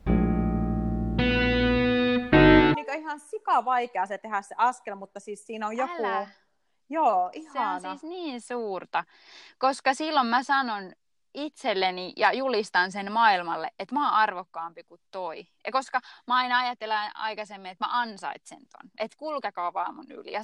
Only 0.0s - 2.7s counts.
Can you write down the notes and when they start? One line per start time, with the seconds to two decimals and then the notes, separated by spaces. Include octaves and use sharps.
0.06 A#1 A2 G#3
1.19 B3
2.33 G1 D3 B3 D#4 F#4 A4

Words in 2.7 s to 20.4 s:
niinku ihan sika vaikea se tehdä se askel, mutta siis siinä on joku, Älä. joo, Se ihana. on siis niin suurta, koska silloin mä sanon itselleni ja julistan sen maailmalle, että mä oon arvokkaampi kuin toi. Ja koska mä aina ajattelen aikaisemmin, että mä ansaitsen ton. Että kulkekaa vaan mun yli ja